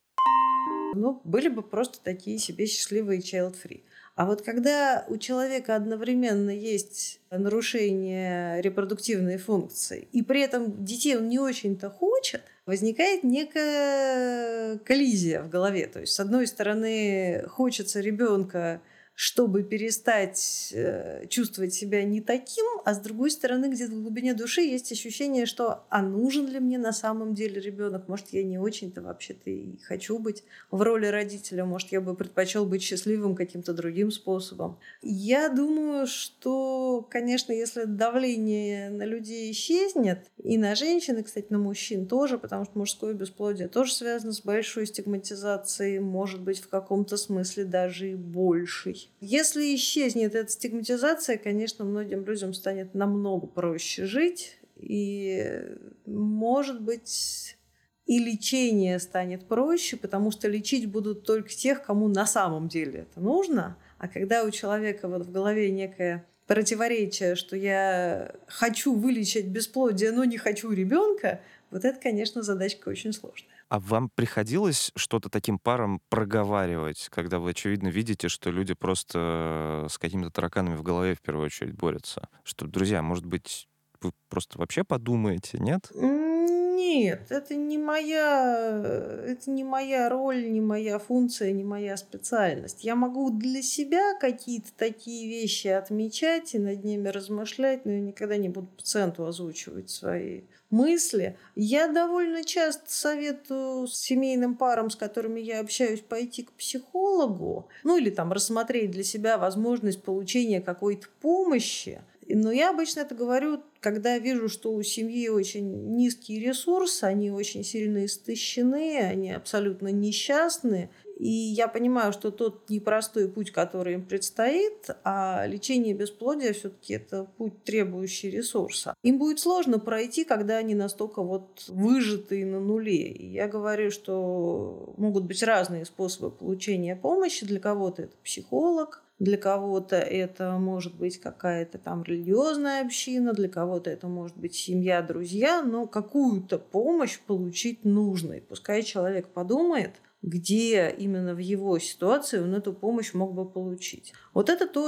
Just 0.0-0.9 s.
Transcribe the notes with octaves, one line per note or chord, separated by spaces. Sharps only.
C6
C4 A#5
D#4 G4